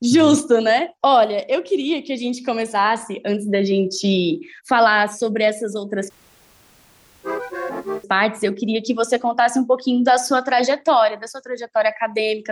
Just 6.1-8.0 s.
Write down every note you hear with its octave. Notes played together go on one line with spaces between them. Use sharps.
E3 G3 E4 G4 G#4 C5
B4 G5
F4 F#4 C5 C#5
D#3 F3 A3 C4 C#4 F4
D#3 A3 G4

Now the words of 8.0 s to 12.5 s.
partes, eu queria que você contasse um pouquinho da sua trajetória, da sua trajetória acadêmica,